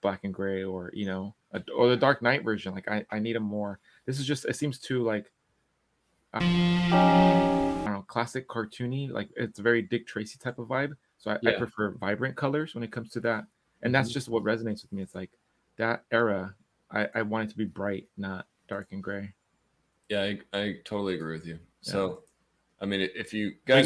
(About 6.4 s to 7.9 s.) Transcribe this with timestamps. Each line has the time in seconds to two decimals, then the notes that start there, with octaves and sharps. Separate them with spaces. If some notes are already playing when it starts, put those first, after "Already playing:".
6.41 F3
6.92 C#4 D#4 G4